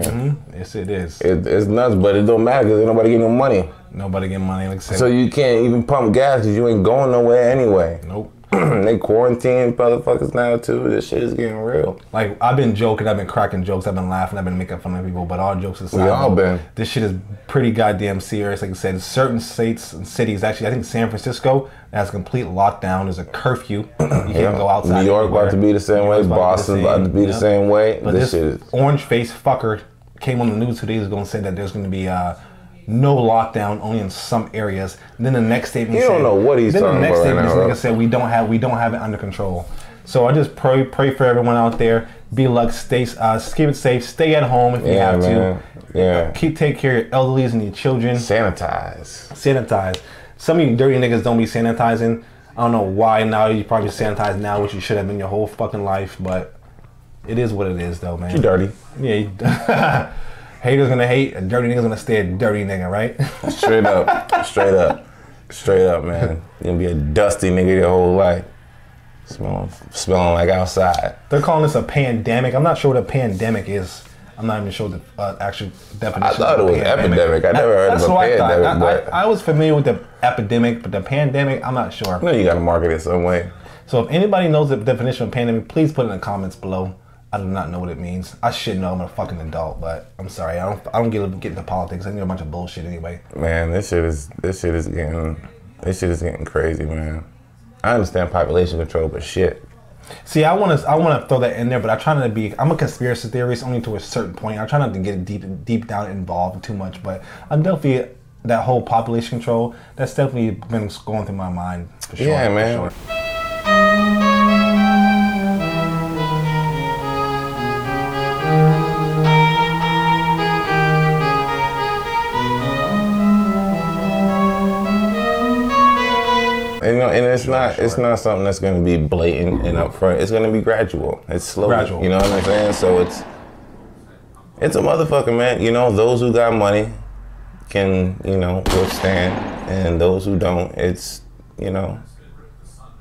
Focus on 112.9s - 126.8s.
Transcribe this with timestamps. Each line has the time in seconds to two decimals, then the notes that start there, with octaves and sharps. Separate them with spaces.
113.09 E5
113.65 G3 D#5
113.92 G#3
114.21 G#3 C#5
114.49 E5
114.76 G5
115.32 G3
115.60 E3 E5
116.16 D#3 B4
116.45 A#4
116.73 C#3 A#4
117.00 C#3 G#4
117.56 B2 G#4
117.85 C#3 G4
118.12 G#4
118.40 D#3 G4
118.69 E3 G#4
118.97 D#3
119.24 A#4
119.52 E3
119.80 A#4
120.37 G#4
120.64 D#3 G4
121.21 C#3 G#4
121.49 A#4
121.78 G#4
122.05 A#4
122.33 B2 B4
122.61 C#3 D#5
122.89 G#3
123.17 G#3 E5
123.46 G3
123.72 E3 E5
124.00 G3 E5
124.29 C#5
124.85 G#3 E5
125.13 A#3 D#5
125.41 B3
125.69 C#5
125.97 A#3 B4
126.25 B4